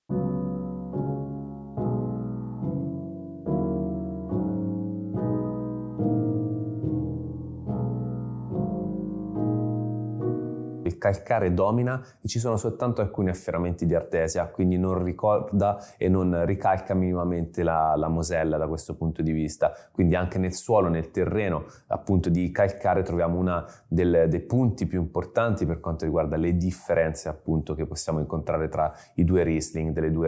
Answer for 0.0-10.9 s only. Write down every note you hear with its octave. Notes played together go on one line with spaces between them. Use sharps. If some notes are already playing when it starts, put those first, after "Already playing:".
C#2 C#3 F#3 B3
C#2 C#3 G#3 C#4 F#4
B1 B2 G#3
F#1 F#2 E3
D#2 C#3 F#3 A#3 E4
G#2 F#3 C#4 F#4
B1 B2 G#3 B3 D#4
A#1 G#2 E3 A#3 D#4
E1 E2 D#3
B1 B2 G#3
G#1 G#2 F#3
A#2 G#3 D#4
B2 A#3 D#4 F#4